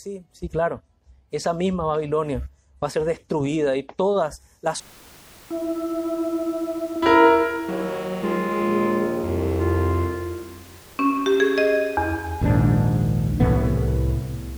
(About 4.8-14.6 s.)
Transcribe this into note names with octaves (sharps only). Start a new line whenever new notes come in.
E4
E4 A#4
D#2 F#3
D#2 G#3 F4
A#1
C2 F2
F4
C#4
G4
G#4
D#5
E2
A#1 D#2 G#2 D4
C2 A2 E3 B3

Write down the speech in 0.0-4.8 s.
sí, sí, claro, esa misma Babilonia va a ser destruida y todas las